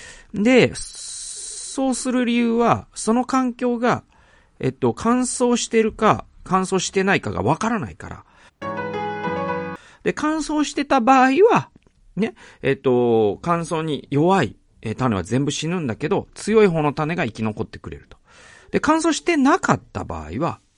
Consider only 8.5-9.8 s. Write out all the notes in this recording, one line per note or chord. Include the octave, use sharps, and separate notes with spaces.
G#2 E3 C#5
B4
G#4
F#2 E3 B4
C#5
B4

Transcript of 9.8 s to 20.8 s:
で、乾燥してた場合は、ね、えっと、乾燥に弱い、種は全部死ぬんだけど、強い方の種が生き残ってくれると。で、乾燥してなかった場合は、